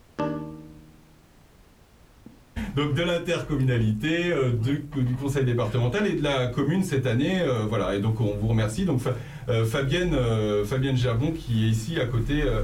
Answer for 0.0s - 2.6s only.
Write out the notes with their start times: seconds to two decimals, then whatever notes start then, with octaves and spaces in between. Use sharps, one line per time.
0.19 D#2 D4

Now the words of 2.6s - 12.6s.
Donc de l'intercommunalité, du conseil départemental et de la commune cette année, voilà. Et donc on vous remercie. Donc Fabienne, Fabienne Jabon qui est ici à côté.